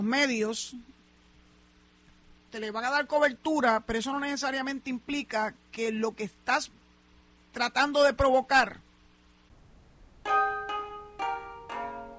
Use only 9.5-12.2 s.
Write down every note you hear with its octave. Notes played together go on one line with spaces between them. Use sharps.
G#4 D#5 G5
G#4
G4 A#4
C#3 A#3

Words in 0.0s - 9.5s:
medios te le van a dar cobertura, pero eso no necesariamente implica que lo que estás tratando de provocar,